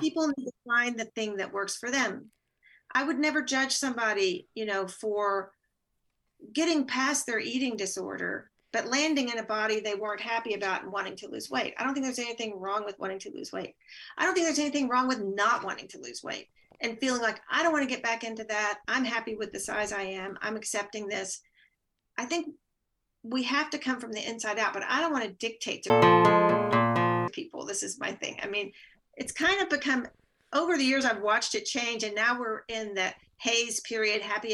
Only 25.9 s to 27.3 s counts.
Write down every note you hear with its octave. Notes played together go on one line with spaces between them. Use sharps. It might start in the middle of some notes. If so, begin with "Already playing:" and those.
Already playing: A#2 A4
F3
G#3
A#2
A#2
F3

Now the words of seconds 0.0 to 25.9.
People need to find the thing that works for them. I would never judge somebody, you know, for getting past their eating disorder, but landing in a body they weren't happy about and wanting to lose weight. I don't think there's anything wrong with wanting to lose weight. I don't think there's anything wrong with not wanting to lose weight and feeling like I don't want to get back into that. I'm happy with the size I am. I'm accepting this. I think we have to come from the inside out, but I don't want to dictate to